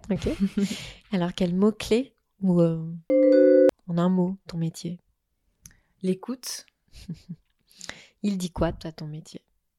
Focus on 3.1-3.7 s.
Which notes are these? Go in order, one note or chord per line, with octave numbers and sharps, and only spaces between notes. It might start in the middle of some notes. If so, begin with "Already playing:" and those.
Already playing: D4 C5
B4
F#4 C5